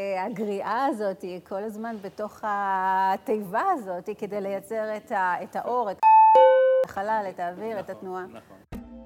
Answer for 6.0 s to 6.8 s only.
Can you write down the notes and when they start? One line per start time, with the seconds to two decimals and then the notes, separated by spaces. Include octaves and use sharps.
6.03 A5
6.35 C5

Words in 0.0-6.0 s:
הגריעה הזאת היא כל הזמן בתוך התיבה הזאת כדי לייצר את, ה, את האור, את